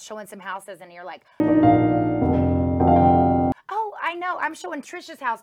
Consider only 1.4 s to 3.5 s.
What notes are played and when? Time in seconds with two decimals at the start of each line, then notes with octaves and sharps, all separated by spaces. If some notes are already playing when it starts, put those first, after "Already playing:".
Already playing: A#1 A#2 F3 D4 D#4
1.48 D5
1.62 A#1 A#2 F3 F5
2.21 F1 F2 D3 F3
2.80 F1 F2 D3 F3 G5
2.87 F5
2.96 G5